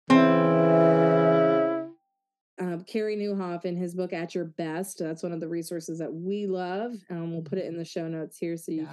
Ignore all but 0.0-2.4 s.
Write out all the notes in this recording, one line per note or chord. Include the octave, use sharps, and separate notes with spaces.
C#3 E3 C4 E4